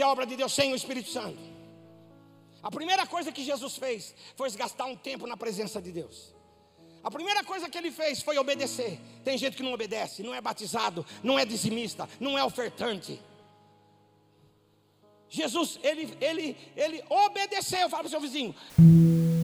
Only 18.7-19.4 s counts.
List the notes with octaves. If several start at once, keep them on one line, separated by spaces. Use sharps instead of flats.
E3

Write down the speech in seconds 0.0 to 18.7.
a obra de Deus sem o Espírito Santo. A primeira coisa que Jesus fez foi gastar um tempo na presença de Deus. A primeira coisa que ele fez foi obedecer. Tem gente que não obedece, não é batizado, não é dizimista, não é ofertante. Jesus, ele, ele, ele obedeceu. Fala para o seu vizinho: